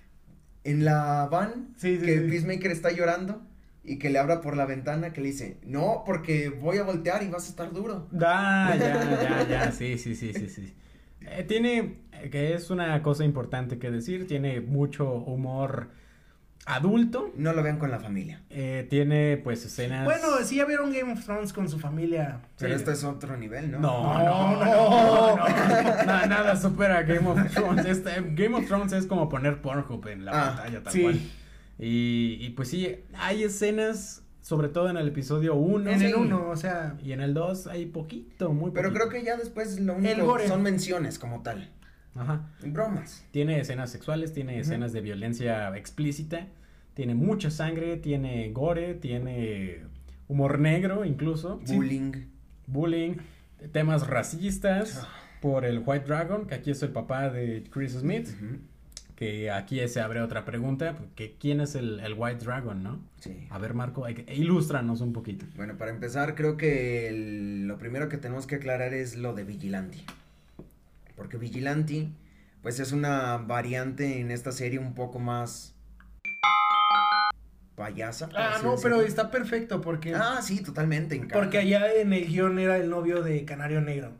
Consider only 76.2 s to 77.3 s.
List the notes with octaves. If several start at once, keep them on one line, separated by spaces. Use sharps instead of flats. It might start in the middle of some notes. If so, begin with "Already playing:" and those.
D7
G#5 C6 D#6 E6 C7 C#7
D#6 G7
G#5 F6
F#6